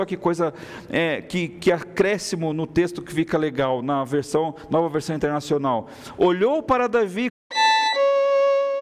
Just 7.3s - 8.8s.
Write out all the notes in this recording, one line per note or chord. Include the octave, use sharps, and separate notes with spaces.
A5 B6
C#5